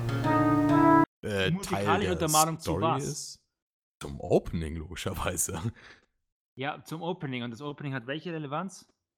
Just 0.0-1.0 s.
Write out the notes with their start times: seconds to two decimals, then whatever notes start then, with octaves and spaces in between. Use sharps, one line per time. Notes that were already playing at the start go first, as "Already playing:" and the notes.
Already playing: A#2
0.09 C#3
0.24 D3 D#4
0.69 D3 E4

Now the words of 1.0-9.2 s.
äh, Teil der Untermalung Story ist. Zum Opening, logischerweise. Ja, zum Opening. Und das Opening hat welche Relevanz?